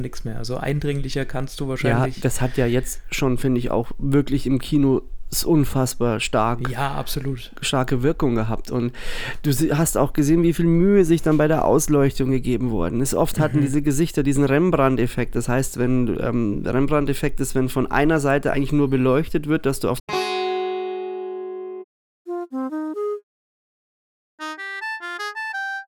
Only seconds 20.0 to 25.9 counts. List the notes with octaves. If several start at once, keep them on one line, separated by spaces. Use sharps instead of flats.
G#3 F#4
F4
C4
D#4
G#4
D#4
G4
A5
F4
G#4
A5
G5